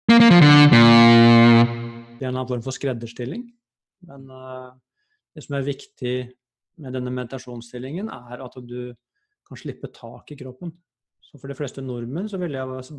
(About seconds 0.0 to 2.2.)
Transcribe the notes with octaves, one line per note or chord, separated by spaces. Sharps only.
A#3
A#3
F3
D3
A#2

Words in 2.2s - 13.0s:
i en form for skredderstilling. Men det som er viktig med denne meditasjonsstillingen, er at du kan slippe tak i kroppen. Så for de fleste nordmenn så vil jeg